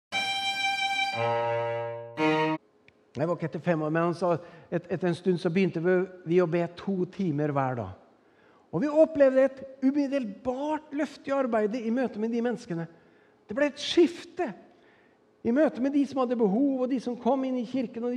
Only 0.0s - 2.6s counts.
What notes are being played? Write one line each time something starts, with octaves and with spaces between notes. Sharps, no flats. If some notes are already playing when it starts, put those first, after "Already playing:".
G5
A#2
D#3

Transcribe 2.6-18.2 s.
Det var ikke etter fem år, men han sa et, etter en stund så begynte vi å be to timer hver dag. Og vi opplevde et umiddelbart løft i arbeidet i møte med de menneskene. Det ble et skifte i møte med de som hadde behov, og de som kom inn i kirken, og